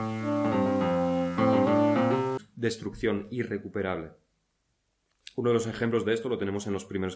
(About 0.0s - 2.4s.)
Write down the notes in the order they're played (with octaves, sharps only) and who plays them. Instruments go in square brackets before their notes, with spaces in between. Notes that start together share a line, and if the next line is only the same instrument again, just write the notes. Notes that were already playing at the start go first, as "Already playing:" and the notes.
Already playing: [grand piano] A2
[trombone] D4
[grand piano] A2
[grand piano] G2 [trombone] C4
[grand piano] G2
F2
[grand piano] A2 [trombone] C4
[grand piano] G2
[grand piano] A2 [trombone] D4
[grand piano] A#2 [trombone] C4
[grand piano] C3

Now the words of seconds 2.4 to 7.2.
destrucción irrecuperable? Uno de los ejemplos de esto lo tenemos en los primeros